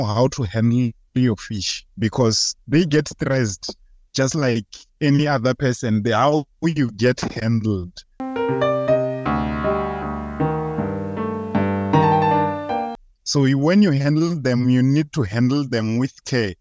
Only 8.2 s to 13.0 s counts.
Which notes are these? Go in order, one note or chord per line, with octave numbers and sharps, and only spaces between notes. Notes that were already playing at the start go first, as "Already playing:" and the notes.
Already playing: C4
A#4
C3
D5
C3 D#5
D2
G3 D#5
D2
D#3
G2
A3
G2
D#3 A#5
A5
G5
A5
D4
A#3 G5